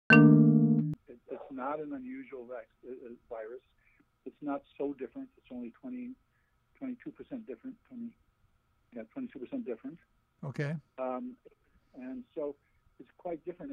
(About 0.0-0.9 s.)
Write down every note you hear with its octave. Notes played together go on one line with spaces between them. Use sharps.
D#3 A3 A#3 D4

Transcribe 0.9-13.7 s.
It, it's not an unusual vac- uh, uh virus. It's not so different. It's only 20, 22% different. 20, yeah, 22% different. Okay. Um, and so it's quite different.